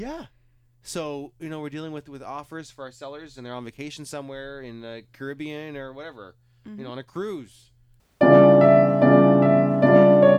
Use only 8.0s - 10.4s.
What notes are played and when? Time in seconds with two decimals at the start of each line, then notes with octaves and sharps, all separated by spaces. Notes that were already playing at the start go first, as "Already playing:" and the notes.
8.21 C#3 E3 G3 D4 F4 D5
8.61 E5
9.01 C#3 E3 G3 D4 F4 D5
9.42 E5
9.82 C#3 G3 D4 F4 D5
10.22 C#5